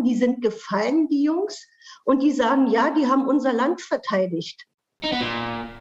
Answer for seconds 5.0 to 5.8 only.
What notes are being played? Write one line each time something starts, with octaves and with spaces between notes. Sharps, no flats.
D#4
B3
A#2